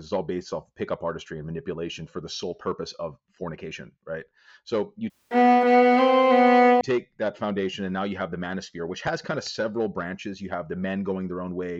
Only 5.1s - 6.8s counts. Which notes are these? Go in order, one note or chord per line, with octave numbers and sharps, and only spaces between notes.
B3
B3
C4
B3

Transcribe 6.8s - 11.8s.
take that foundation and now you have the manosphere, which has kind of several branches. You have the men going their own way,